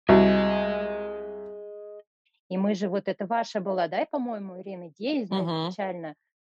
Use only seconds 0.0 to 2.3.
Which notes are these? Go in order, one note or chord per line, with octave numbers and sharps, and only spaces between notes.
C2 F#4 G#4 D#5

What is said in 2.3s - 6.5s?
И мы же, вот это ваша была, да, по-моему, Ирина, идея изначально,